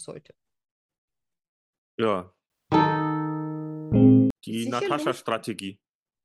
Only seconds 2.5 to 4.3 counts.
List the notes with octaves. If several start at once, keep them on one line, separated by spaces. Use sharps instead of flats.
D#3 D#4 A4
A#2 G#3 C4